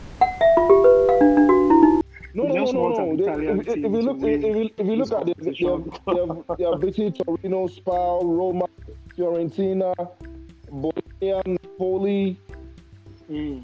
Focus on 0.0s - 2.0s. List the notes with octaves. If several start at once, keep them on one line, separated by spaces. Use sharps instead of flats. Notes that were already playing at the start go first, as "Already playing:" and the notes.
F#5
E5
F4
G4
B4
F5
D4
D4
F#4
E4
D#4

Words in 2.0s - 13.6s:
no, You no, just no, no, no. If, if, you look, if you, if you look at it, they have, they have, they have beaten Torino, Spal, Roma, Fiorentina, Bologna, Napoli, Mm.